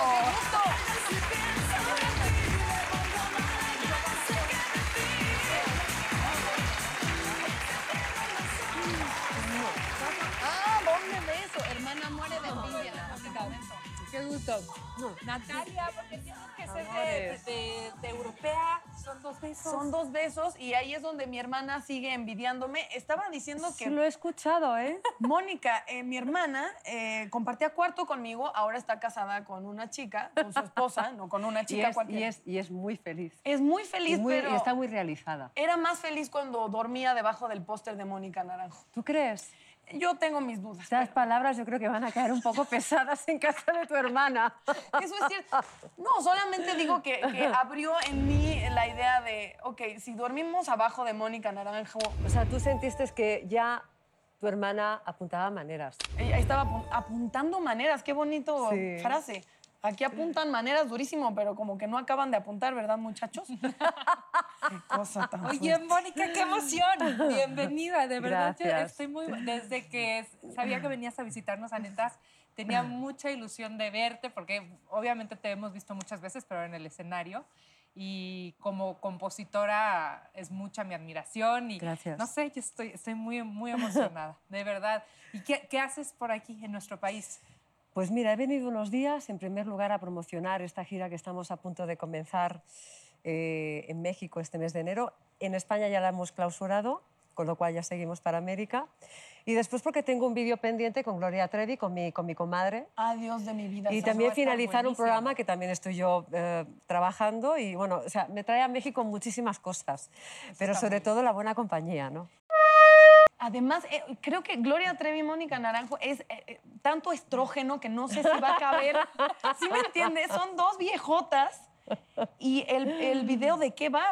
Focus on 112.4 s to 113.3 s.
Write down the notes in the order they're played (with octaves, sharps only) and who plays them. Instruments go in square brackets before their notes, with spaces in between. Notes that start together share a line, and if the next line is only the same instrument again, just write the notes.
[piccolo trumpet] D#5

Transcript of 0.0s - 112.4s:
¡Qué gusto! Ah, ¿dónde de eso? Hermana muere de envidia. Qué gusto. Natalia, porque tienes que ser de, de- de europea. Son dos besos. Son dos besos y ahí es donde mi hermana sigue envidiándome. Estaba diciendo que... Sí, lo he escuchado, ¿eh? Mónica, eh, mi hermana, eh, compartía cuarto conmigo, ahora está casada con una chica, con su esposa, no con una Y chica es, cualquiera. y, es, y es muy feliz. Es muy feliz, Y muy- pero y está muy realizada. era más feliz cuando dormía debajo del póster de Mónica Naranjo. ¿Tú crees? Yo tengo mis dudas. Estas palabras yo creo que van a caer un poco pesadas en casa de tu hermana. Eso es cierto. No, solamente digo que, que abrió en mí la idea de, ok, si dormimos abajo de Mónica Naranjo, O sea, tú sentiste que ya tu hermana apuntaba maneras. ella estaba apu- apuntando maneras, qué bonito Sí. frase. Aquí apuntan maneras durísimo, pero como que no acaban de apuntar, ¿verdad, muchachos? qué cosa tan Oye, fuerte. Mónica, qué emoción. Bienvenida, de verdad. Yo Gracias. estoy muy. Desde que sabía que venías a visitarnos a Netas, tenía mucha ilusión de verte, porque obviamente te hemos visto muchas veces, pero en el escenario. Y como compositora es mucha mi admiración y Gracias. no sé, yo estoy, estoy muy, muy emocionada, de verdad. ¿Y qué, qué haces por aquí en nuestro país? Pues mira, he venido unos días, en primer lugar, a promocionar esta gira que estamos a punto de comenzar eh, en México este mes de enero. En España ya la hemos clausurado, con lo cual ya seguimos para América. Y después porque tengo un vídeo pendiente con Gloria Trevi, con mi, con mi comadre. Adiós de mi vida. Y también finalizar un programa que también estoy yo eh, trabajando y bueno, o sea, me trae a México muchísimas cosas, pero sobre todo la buena compañía, ¿no?